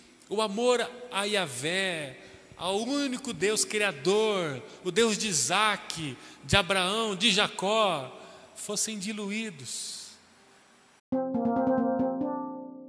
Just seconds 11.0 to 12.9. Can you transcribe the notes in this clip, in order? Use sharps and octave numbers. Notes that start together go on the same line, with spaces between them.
C4
A#3
A#3
C4
C4
A#3
C4
D4